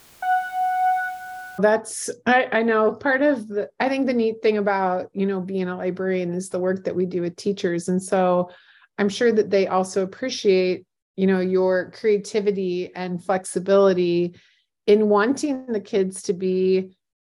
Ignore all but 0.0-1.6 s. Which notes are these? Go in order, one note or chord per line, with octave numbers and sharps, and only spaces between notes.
F#5